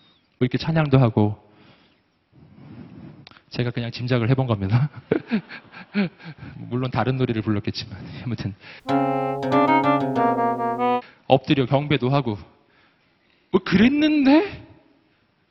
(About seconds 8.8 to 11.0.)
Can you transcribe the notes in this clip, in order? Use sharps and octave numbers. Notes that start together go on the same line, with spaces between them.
C#3 C4
C3
C#3 D4
C#3 D#4
C#3 D4
C3
B2 A#3
A#3
A#3
B3